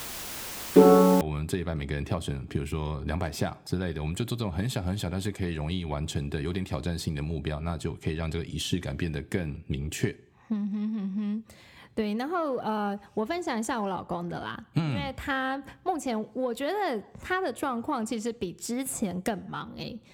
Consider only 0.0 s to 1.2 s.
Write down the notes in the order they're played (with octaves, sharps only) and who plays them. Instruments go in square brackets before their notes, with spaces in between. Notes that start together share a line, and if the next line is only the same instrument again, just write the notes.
[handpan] F#3 C#4 F#4 A4